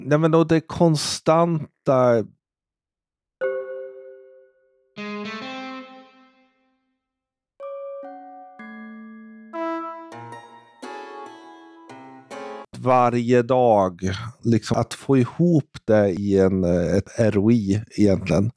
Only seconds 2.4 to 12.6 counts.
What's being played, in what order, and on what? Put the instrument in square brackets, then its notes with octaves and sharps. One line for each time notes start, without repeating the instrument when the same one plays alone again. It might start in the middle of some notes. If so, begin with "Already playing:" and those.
[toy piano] G4 C5
[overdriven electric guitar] G#3
A3
C4
[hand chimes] C#5 D6
C#4 F#5
A3 G#6 C7
[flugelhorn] E4 [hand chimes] E6
[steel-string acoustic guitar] A#2
A#5
C#4 E4 F#4 G#4 A4
E4
C3
A3 C4 C#4 E4 G#4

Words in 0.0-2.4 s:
Nej, men då det konstanta